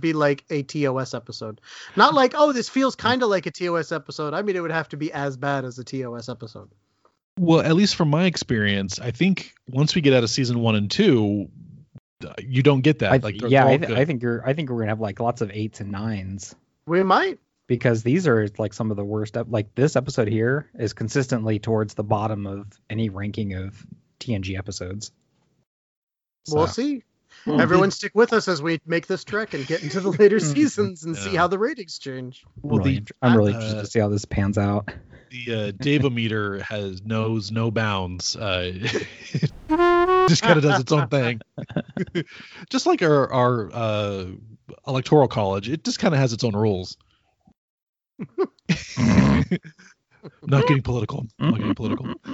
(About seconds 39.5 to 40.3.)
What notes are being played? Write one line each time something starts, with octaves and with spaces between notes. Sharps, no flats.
D#4
F4
F#4